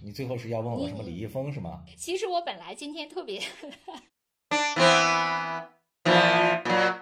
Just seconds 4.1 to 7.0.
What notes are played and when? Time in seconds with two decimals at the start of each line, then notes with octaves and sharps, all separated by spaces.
4.51 D4
4.76 E3 B3 C4
6.05 A#2 E3 F3
6.65 A#2 F#3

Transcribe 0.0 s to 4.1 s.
你最后是要问我什么李易峰是吗？其实我本来今天特别